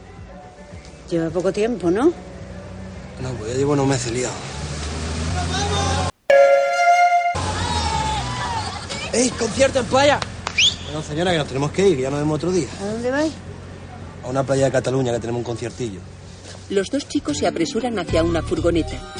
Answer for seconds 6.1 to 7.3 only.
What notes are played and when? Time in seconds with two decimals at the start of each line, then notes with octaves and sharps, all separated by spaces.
6.30 C#5 F5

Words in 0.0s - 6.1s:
Lleva poco tiempo, ¿no? No, pues ya llevo unos meses liado.